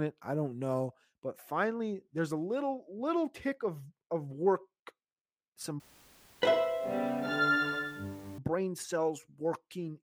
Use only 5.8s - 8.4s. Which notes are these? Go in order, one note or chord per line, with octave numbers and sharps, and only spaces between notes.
B4 C5 E5
C#3 G3 B3
D3 F6 A6
G2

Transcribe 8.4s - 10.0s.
brain cells working